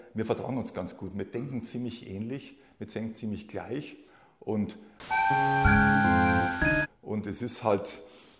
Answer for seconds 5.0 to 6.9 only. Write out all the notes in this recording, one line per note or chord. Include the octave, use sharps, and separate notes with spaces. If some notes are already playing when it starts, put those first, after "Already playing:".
G5 A5
C#3
G#2 G5 F6 F#6 G#6
F2 C4
D3 D#4 G#6 D#7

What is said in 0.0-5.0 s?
wir vertrauen uns ganz gut. Wir denken ziemlich ähnlich, wir denken ziemlich gleich und